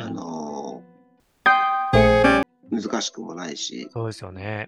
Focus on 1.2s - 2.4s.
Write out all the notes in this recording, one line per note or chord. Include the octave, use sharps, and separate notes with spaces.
G5 C6 D#6 G6
A#1 A3 G#4 C5 C#7
G3 C#4